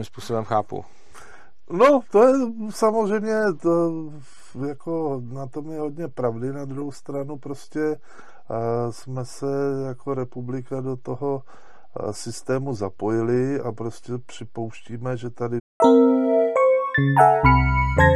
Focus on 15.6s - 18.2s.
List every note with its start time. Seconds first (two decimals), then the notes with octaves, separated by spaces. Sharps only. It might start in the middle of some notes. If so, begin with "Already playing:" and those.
15.80 C4 A#4 E5
16.56 C5 C#6
16.94 C#3 A6
17.16 A4 E5 F#5 G#5 A#5
17.43 C2 C3 B5 F6 C#7
17.97 E2 C#3 C5 A5 G#6 A#6